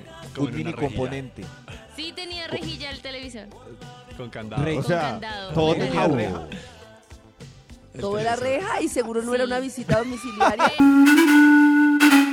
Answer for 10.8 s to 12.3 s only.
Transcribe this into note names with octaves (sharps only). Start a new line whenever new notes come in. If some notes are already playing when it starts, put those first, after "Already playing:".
Already playing: C#4
D4
E4
D4
D4
C#4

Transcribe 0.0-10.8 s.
como un en mini una rejilla, componente. Sí tenía rejilla el televisor. Con candado. Re- O Con sea, candado. todo tenía reja. Era televisor. reja y seguro no era una visita domiciliaria.